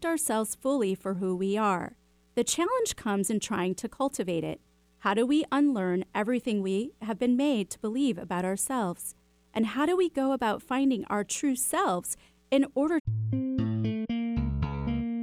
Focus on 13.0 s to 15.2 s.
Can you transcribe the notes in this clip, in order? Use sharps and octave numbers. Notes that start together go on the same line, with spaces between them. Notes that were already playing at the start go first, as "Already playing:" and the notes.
A2
C4
A2
A3
A#3
C#2
C#2
A#3